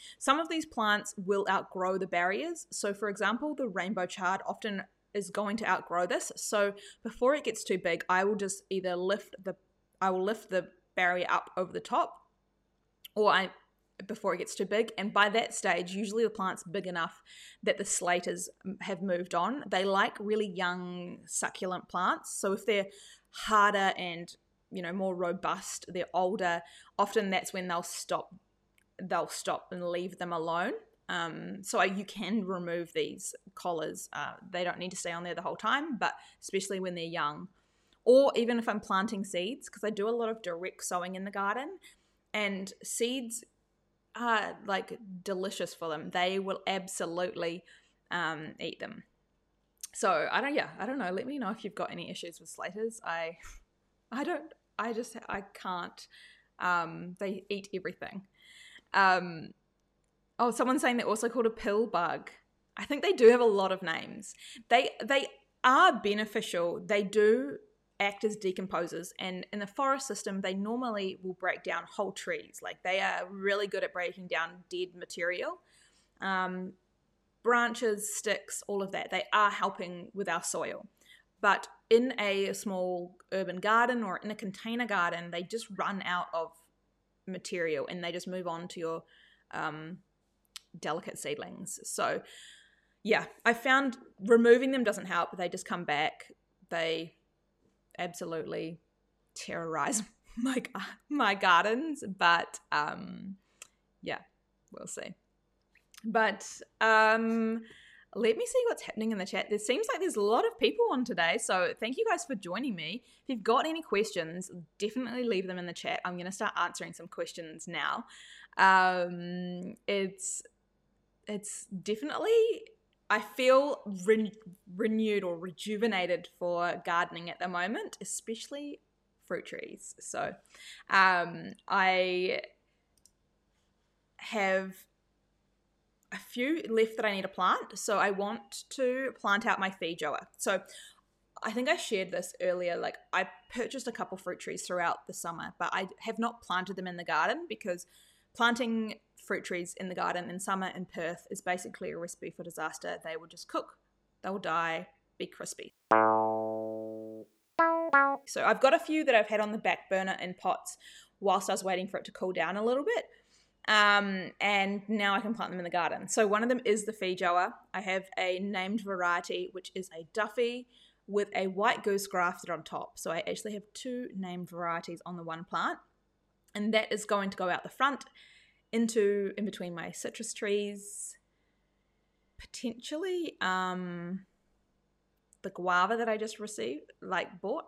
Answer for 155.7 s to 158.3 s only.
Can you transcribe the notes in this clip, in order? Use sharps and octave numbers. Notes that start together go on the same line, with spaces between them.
A2
E4
C#4